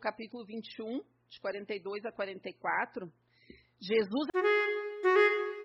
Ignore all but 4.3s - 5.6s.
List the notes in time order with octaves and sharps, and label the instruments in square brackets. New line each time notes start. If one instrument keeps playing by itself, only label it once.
[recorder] F#4
G#4
F#4
G#4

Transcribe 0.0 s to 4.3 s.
capítulo 21, de 42 a 44, Jesus